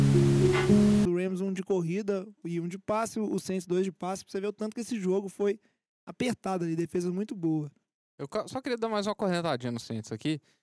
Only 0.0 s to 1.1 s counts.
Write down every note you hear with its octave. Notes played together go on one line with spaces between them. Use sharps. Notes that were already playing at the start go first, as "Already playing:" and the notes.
Already playing: C#3 G#3
F4
F#4
G#3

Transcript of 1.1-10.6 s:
O Rams um de corrida e um de passe, o Saints dois de passe. Pra você ver o tanto que esse jogo foi apertado ali, defesa muito boa. Eu só queria dar mais uma cornetadinha no Saints aqui.